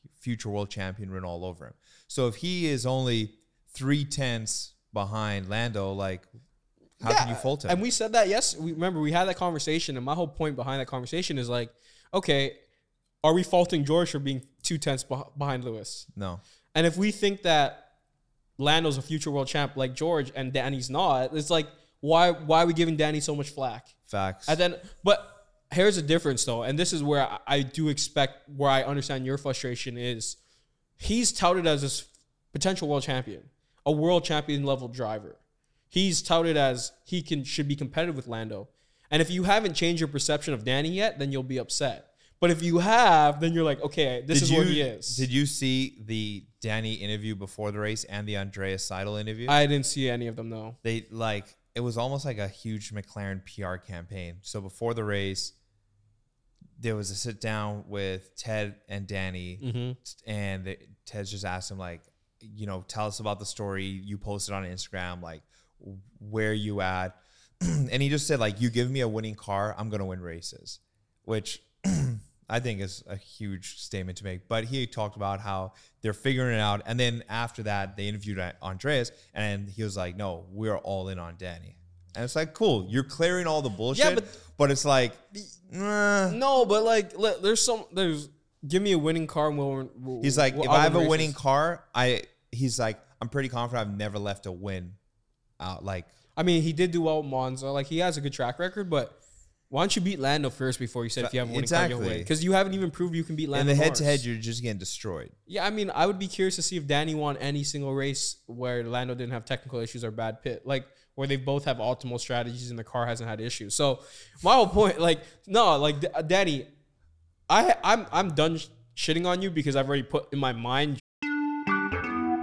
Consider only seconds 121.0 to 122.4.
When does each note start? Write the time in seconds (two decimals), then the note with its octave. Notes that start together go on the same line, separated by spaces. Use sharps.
121.22 D4
121.67 G3 D4 D6 F#6
121.92 F2 C#4 A4 C5
122.04 B3 E4